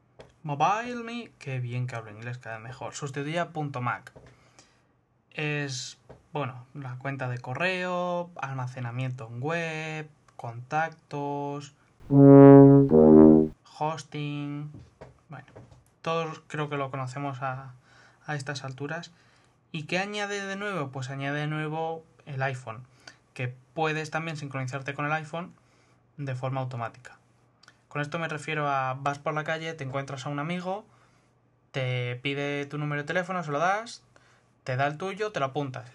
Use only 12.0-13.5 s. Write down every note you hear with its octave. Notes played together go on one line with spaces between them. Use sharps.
C#3
D#2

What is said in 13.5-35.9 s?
hosting. Bueno, todos creo que lo conocemos a, a estas alturas. ¿Y qué añade de nuevo? Pues añade de nuevo el iPhone, que puedes también sincronizarte con el iPhone de forma automática. Con esto me refiero a vas por la calle, te encuentras a un amigo, te pide tu número de teléfono, se lo das, te da el tuyo, te lo apuntas.